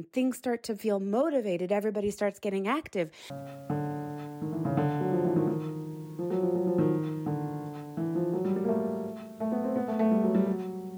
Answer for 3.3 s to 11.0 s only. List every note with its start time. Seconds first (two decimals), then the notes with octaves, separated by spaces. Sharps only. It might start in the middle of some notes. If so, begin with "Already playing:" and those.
Already playing: C#3
3.70 D3
4.42 D#3
4.52 E3
4.65 C#3
4.77 D3
5.01 F#3
5.12 F3
5.25 E3
5.36 D#3
5.47 D#3
6.19 F3
6.30 F#3
6.43 F3
6.55 F#3
6.67 F3
6.78 D#3
7.26 D3
7.97 E3
8.15 F3
8.33 F#3
8.45 G3
8.56 G3
8.64 A#3
8.68 A3
9.40 A3
9.52 B3
9.64 C4
9.76 B3
9.88 A3
9.99 A3
10.11 G3
10.24 F#3
10.35 G3
10.47 F#3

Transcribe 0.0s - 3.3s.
Things start to feel motivated. Everybody starts getting active.